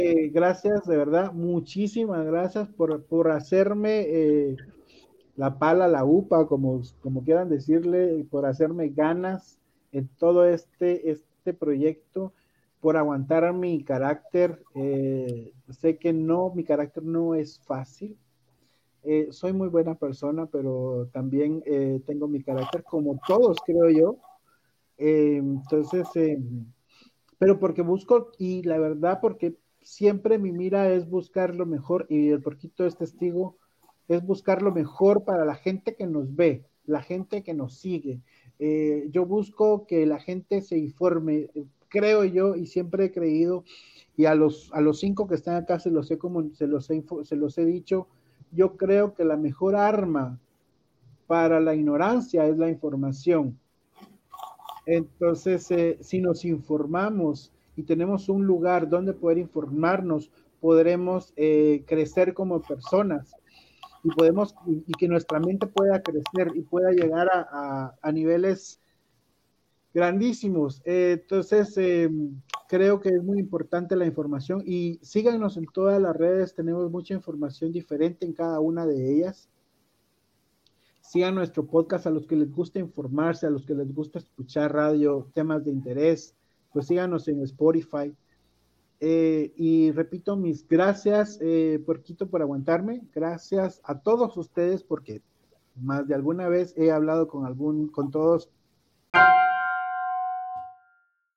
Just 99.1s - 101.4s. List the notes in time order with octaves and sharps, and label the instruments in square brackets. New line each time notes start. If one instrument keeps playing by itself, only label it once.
[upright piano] F#5 C6 F6 G6 C7 D7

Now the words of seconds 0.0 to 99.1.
gracias, de verdad, muchísimas gracias por, por hacerme la pala, la upa, como, como quieran decirle, por hacerme ganas en todo este, este proyecto por aguantar mi carácter. Eh, sé que no, mi carácter no es fácil. Eh, soy muy buena persona, pero también eh, tengo mi carácter como todos, creo yo. entonces, pero porque busco, y la verdad, porque siempre mi mira es buscar lo mejor, y el porquito es testigo, es buscar lo mejor para la gente que nos ve, la gente que nos sigue. yo busco que la gente se informe, creo yo y siempre he creído, y a los, a los cinco que están acá se los, he como, se, los he, se los he dicho, yo creo que la mejor arma para la ignorancia es la información. Entonces, eh, si nos informamos y tenemos un lugar donde poder informarnos, podremos eh, crecer como personas y podemos y, que nuestra mente pueda crecer y pueda llegar a, a niveles grandísimos. Eh, entonces, eh, creo que es muy importante la información y síganos en todas las redes, tenemos mucha información diferente en cada una de ellas. Sigan nuestro podcast a los que les gusta informarse, a los que les gusta escuchar radio, temas de interés, pues síganos en Spotify. Eh, y repito mis gracias, eh, Porquito, por aguantarme. Gracias a todos ustedes porque más de alguna vez he hablado con algún, con todos